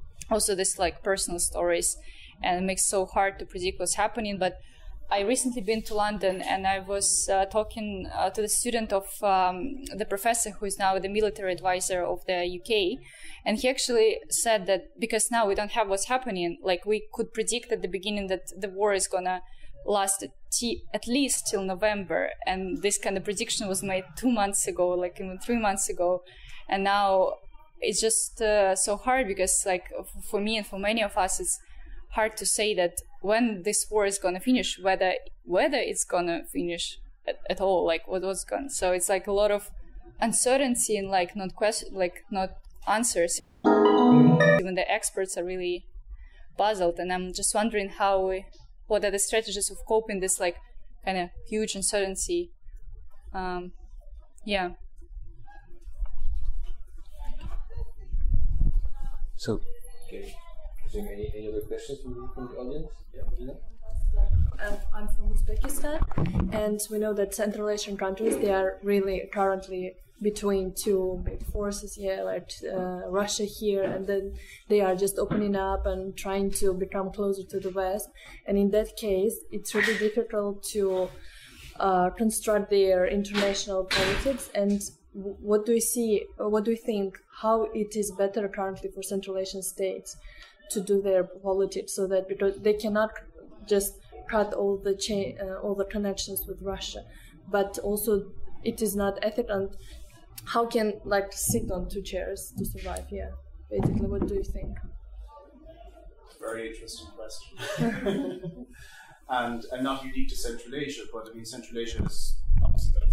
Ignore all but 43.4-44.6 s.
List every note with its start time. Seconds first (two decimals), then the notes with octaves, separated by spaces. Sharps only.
43.64 A3 B3 C4 D#4 G#4 A#4
43.85 B5
43.98 B3
44.12 D3 D#3
44.27 E3
44.40 D5 D#6 A#6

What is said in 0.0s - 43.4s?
also this like personal stories. And it makes so hard to predict what's happening. But I recently been to London and I was uh, talking uh, to the student of um, the professor who is now the military advisor of the UK, and he actually said that because now we don't have what's happening, like we could predict at the beginning that the war is gonna lasted t- at least till November. And this kind of prediction was made two months ago, like even three months ago. And now it's just uh, so hard because, like, for me and for many of us, it's hard to say that when this war is going to finish, whether whether it's going to finish at, at, all, like what was going. So it's like a lot of uncertainty and like not question, like not answers.